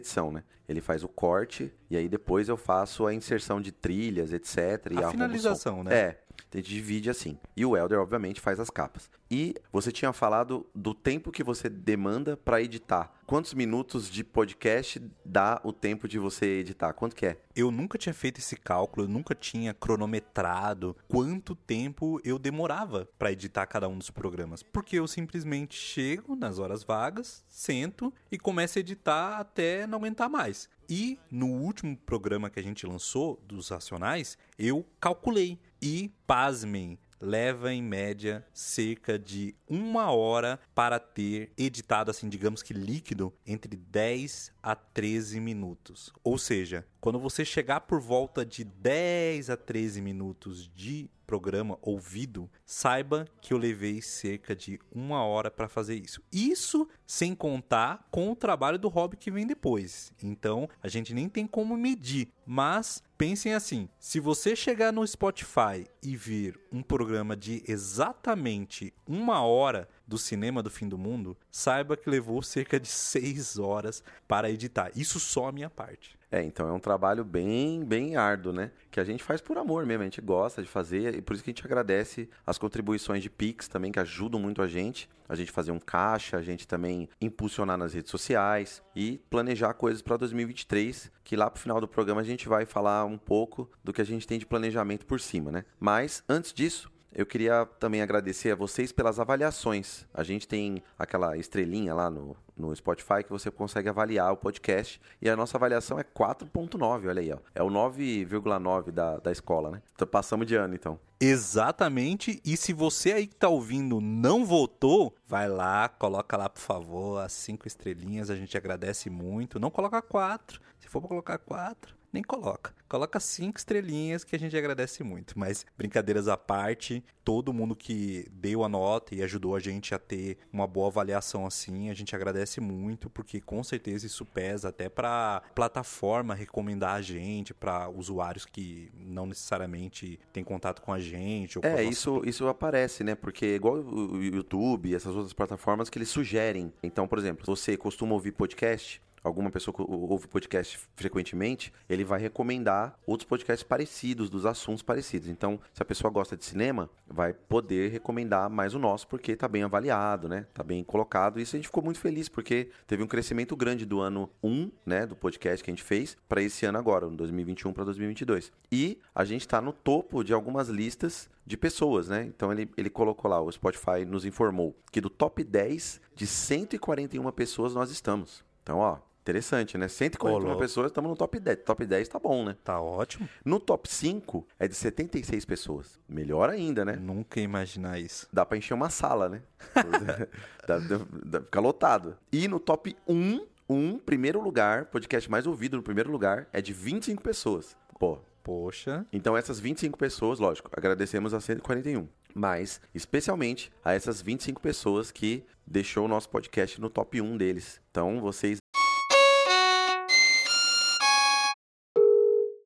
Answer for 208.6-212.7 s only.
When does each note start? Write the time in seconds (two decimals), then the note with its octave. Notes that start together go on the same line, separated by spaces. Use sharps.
208.75 C#6
209.10 C#5
209.47 F#4
210.10 C7
210.48 F6
211.01 G#5 C#6
211.96 G#4 A#4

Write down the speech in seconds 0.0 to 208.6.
edição, né? Ele faz o corte e aí depois eu faço a inserção de trilhas, etc. a finalização, né? É. A gente divide assim. E o Elder, obviamente, faz as capas. E você tinha falado do tempo que você demanda para editar. Quantos minutos de podcast dá o tempo de você editar? Quanto que é? Eu nunca tinha feito esse cálculo, eu nunca tinha cronometrado quanto tempo eu demorava para editar cada um dos programas. Porque eu simplesmente chego nas horas vagas, sento e começo a editar até não aguentar mais. E no último programa que a gente lançou, dos Racionais, eu calculei. E, pasmem, leva em média cerca de uma hora para ter editado, assim, digamos que líquido, entre 10 a 13 minutos. Ou seja, Quando você chegar por volta de 10 a 13 minutos de programa ouvido, saiba que eu levei cerca de uma hora para fazer isso. Isso sem contar com o trabalho do hobby que vem depois. Então a gente nem tem como medir. Mas pensem assim: se você chegar no Spotify e vir um programa de exatamente uma hora do cinema do fim do mundo, saiba que levou cerca de seis horas para editar. Isso só a minha parte. É, então é um trabalho bem, bem árduo, né? Que a gente faz por amor mesmo, a gente gosta de fazer e por isso que a gente agradece as contribuições de Pix também, que ajudam muito a gente. A gente fazer um caixa, a gente também impulsionar nas redes sociais e planejar coisas para 2023, que lá pro final do programa a gente vai falar um pouco do que a gente tem de planejamento por cima, né? Mas antes disso, eu queria também agradecer a vocês pelas avaliações. A gente tem aquela estrelinha lá no, no Spotify que você consegue avaliar o podcast. E a nossa avaliação é 4.9, olha aí, ó. É o 9,9 da, da escola, né? Então, passamos de ano, então. Exatamente. E se você aí que tá ouvindo não votou, vai lá, coloca lá, por favor, as cinco estrelinhas. A gente agradece muito. Não coloca quatro. Se for pra colocar quatro, nem coloca. Coloca cinco estrelinhas que a gente agradece muito. Mas brincadeiras à parte, todo mundo que deu a nota e ajudou a gente a ter uma boa avaliação assim, a gente agradece muito, porque com certeza isso pesa até para plataforma recomendar a gente para usuários que não necessariamente têm contato com a gente. é, isso, isso aparece, né? Porque igual o YouTube, essas outras plataformas que eles sugerem. Então, por exemplo, você costuma ouvir podcast, alguma pessoa que ouve podcast frequentemente, ele vai recomendar outros podcasts parecidos, dos assuntos parecidos. Então, se a pessoa gosta de cinema, vai poder recomendar mais o nosso, porque está bem avaliado, né? Tá bem colocado. Isso a gente ficou muito feliz, porque teve um crescimento grande do ano 1, né? Do podcast que a gente fez, para esse ano agora, 2021 para 2022. E a gente está no topo de algumas listas de pessoas, né? Então ele, ele colocou lá, o Spotify nos informou que do top 10 de 141 pessoas nós estamos. Então, ó, Interessante, né? 141 Olá. pessoas, estamos no top 10. Top 10 tá bom, né? Tá ótimo. No top 5 é de 76 pessoas. Melhor ainda, né? Nunca ia imaginar isso. Dá pra encher uma sala, né? dá, dá, dá, fica lotado. E no top 1, um primeiro lugar, podcast mais ouvido no primeiro lugar, é de 25 pessoas. Pô. Poxa. Então essas 25 pessoas, lógico, agradecemos a 141 mas especialmente a essas 25 pessoas que deixou o nosso podcast no top 1 deles. Então, vocês